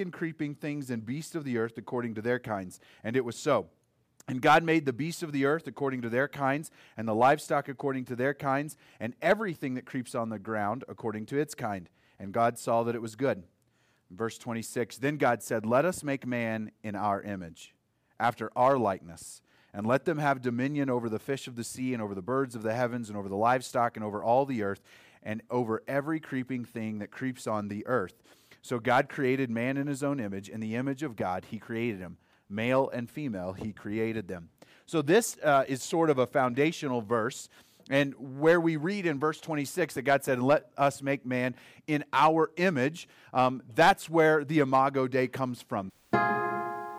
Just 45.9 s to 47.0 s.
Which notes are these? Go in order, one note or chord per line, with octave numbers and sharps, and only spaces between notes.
F4 G#4